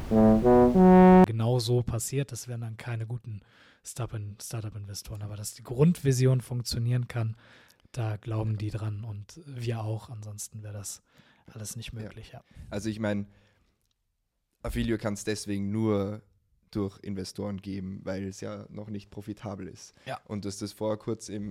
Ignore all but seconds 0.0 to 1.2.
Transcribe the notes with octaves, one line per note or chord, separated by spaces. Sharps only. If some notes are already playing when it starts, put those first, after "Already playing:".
A2
B2
F#3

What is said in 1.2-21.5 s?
genau so passiert. Das wären dann keine guten Startup-Investoren. Aber dass die Grundvision funktionieren kann, da glauben die dran und wir auch. Ansonsten wäre das alles nicht möglich. Ja. ja. Also, ich meine, Affilio kann es deswegen nur durch Investoren geben, weil es ja noch nicht profitabel ist. Ja. Und du hast das vorher kurz im